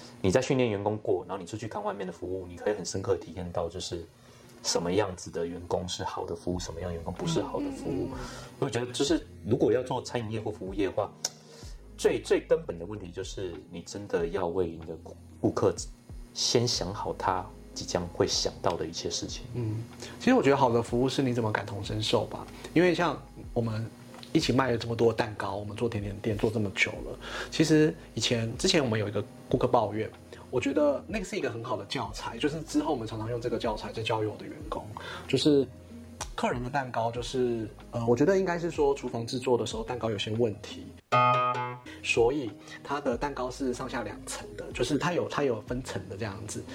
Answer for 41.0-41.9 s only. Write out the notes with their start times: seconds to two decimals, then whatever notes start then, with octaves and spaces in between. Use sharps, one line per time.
41.12 B2 D#5
41.34 B2
41.54 B2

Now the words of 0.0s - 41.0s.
你在训练员工过，然后你出去看外面的服务，你可以很深刻体验到，就是什么样子的员工是好的服务，什么样员工不是好的服务。我觉得，就是如果要做餐饮业或服务业的话，最最根本的问题就是，你真的要为你的顾客先想好他。即将会想到的一切事情。嗯，其实我觉得好的服务是你怎么感同身受吧。因为像我们一起卖了这么多蛋糕，我们做甜点店做这么久了。其实以前之前我们有一个顾客抱怨，我觉得那个是一个很好的教材，就是之后我们常常用这个教材在教育我的员工，就是。客人的蛋糕就是，呃，我觉得应该是说厨房制作的时候蛋糕有些问题，